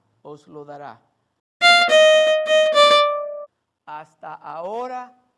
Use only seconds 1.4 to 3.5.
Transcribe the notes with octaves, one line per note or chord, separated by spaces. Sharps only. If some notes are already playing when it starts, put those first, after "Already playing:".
F5
D#5
D#5
D5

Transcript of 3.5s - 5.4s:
Hasta ahora